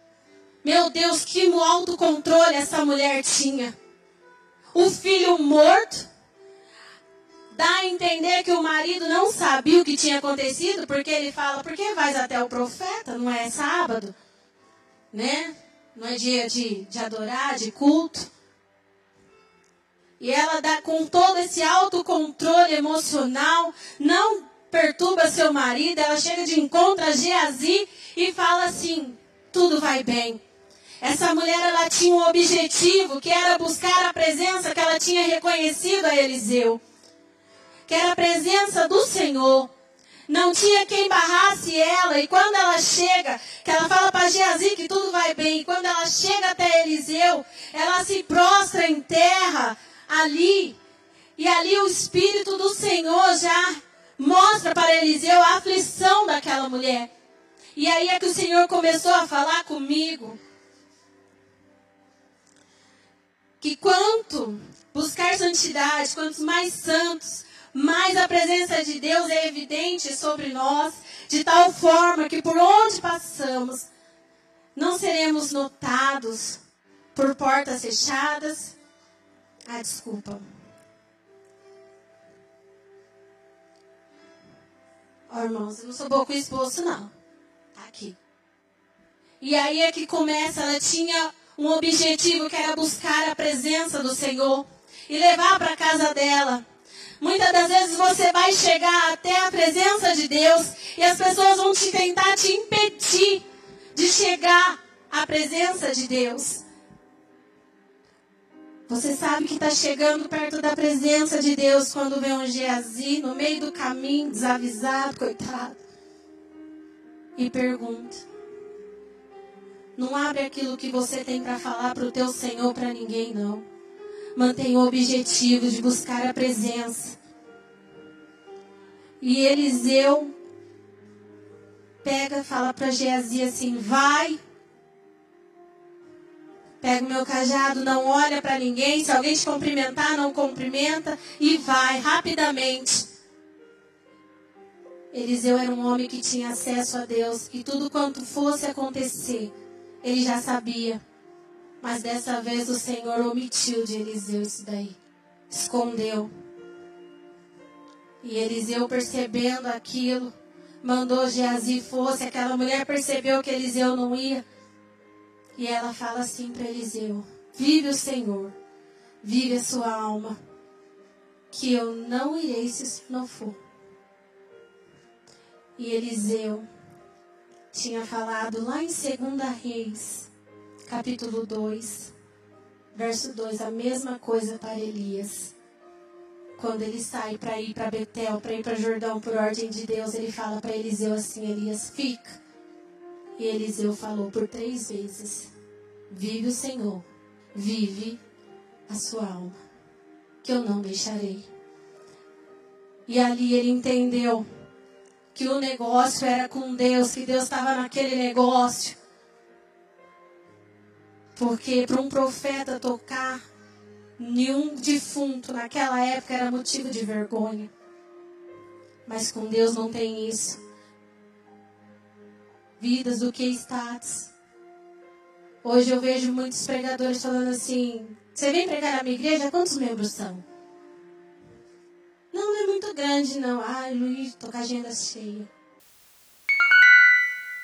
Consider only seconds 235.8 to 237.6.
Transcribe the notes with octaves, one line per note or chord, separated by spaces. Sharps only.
C#7
F6
F#6
B6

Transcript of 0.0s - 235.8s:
Meu Deus, que autocontrole essa mulher tinha. O filho morto. Dá a entender que o marido não sabia o que tinha acontecido, porque ele fala, por que vais até o profeta? Não é sábado? Né? Não é dia de, de adorar, de culto. E ela dá com todo esse autocontrole emocional, não perturba seu marido, ela chega de encontro a Geazi e fala assim: tudo vai bem. Essa mulher ela tinha um objetivo que era buscar a presença que ela tinha reconhecido a Eliseu, que era a presença do Senhor. Não tinha quem barrasse ela. E quando ela chega, que ela fala para Geazi que tudo vai bem. E quando ela chega até Eliseu, ela se prostra em terra ali. E ali o Espírito do Senhor já mostra para Eliseu a aflição daquela mulher. E aí é que o Senhor começou a falar comigo. Que quanto buscar santidade, quantos mais santos, mais a presença de Deus é evidente sobre nós, de tal forma que por onde passamos, não seremos notados por portas fechadas. Ah, desculpa. Ó, oh, irmãos, eu não sou boa com esposo, não. Tá aqui. E aí é que começa, ela tinha um objetivo que era buscar a presença do Senhor e levar para casa dela. Muitas das vezes você vai chegar até a presença de Deus e as pessoas vão te tentar te impedir de chegar à presença de Deus. Você sabe que está chegando perto da presença de Deus quando vê um Geazi no meio do caminho, desavisado, coitado. E pergunta. Não abre aquilo que você tem para falar para o teu Senhor para ninguém, não mantém o objetivo de buscar a presença. E Eliseu pega, fala para Geazi assim: vai. Pega o meu cajado, não olha para ninguém. Se alguém te cumprimentar, não cumprimenta. E vai rapidamente. Eliseu era um homem que tinha acesso a Deus. E tudo quanto fosse acontecer, ele já sabia. Mas dessa vez o Senhor omitiu de Eliseu isso daí. Escondeu. E Eliseu percebendo aquilo, mandou Geazi fosse. Aquela mulher percebeu que Eliseu não ia. E ela fala assim para Eliseu: Vive o Senhor, vive a sua alma, que eu não irei se não for. E Eliseu tinha falado lá em 2 Reis capítulo 2, verso 2, a mesma coisa para Elias. Quando ele sai para ir para Betel, para ir para Jordão por ordem de Deus, ele fala para Eliseu assim: Elias, fica. E Eliseu falou por três vezes: Vive o Senhor, vive a sua alma, que eu não deixarei. E ali ele entendeu que o negócio era com Deus, que Deus estava naquele negócio. Porque para um profeta tocar nenhum defunto naquela época era motivo de vergonha. Mas com Deus não tem isso. Vidas do que status. Hoje eu vejo muitos pregadores falando assim: Você vem pregar na minha igreja? Quantos membros são? Não, não é muito grande, não. Ai, Luiz, tô com a agenda cheia.